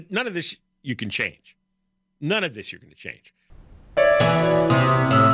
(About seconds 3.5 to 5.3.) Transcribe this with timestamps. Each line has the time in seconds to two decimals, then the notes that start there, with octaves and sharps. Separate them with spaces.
3.97 C#5 D5 E5
4.20 E3 G#4
4.40 F#4 D5
4.70 C3 D#6
5.11 A2 E6 E7